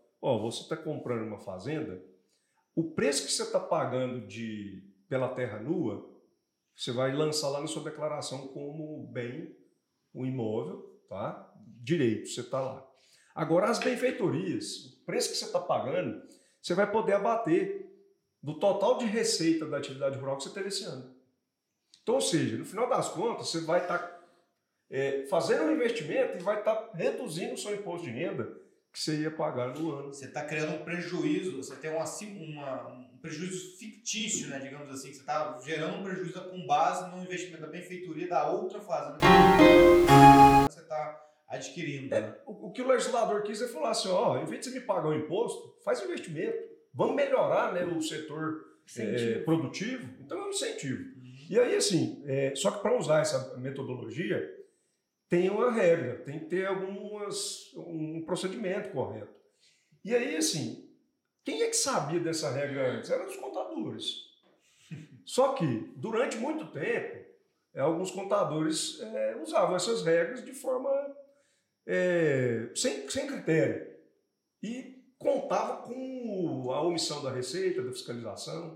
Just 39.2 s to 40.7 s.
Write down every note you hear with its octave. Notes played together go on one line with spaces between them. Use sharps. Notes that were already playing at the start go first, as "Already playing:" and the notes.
F3 F#3 G4
D#4 F4 C5
C#3 G#4 G#5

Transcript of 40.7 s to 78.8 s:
que você está adquirindo. É, né? o, o, que o legislador quis é falar assim, ó, em vez de você me pagar o imposto, faz investimento, vamos melhorar né, o setor é, produtivo, então é um incentivo. Uhum. E aí, assim, é, só que para usar essa metodologia, tem uma regra, tem que ter algumas, um procedimento correto. E aí, assim, quem é que sabia dessa regra antes? Eram os contadores. Só que, durante muito tempo, é, alguns contadores é, usavam essas regras de forma é, sem, sem critério. E contava com a omissão da receita, da fiscalização.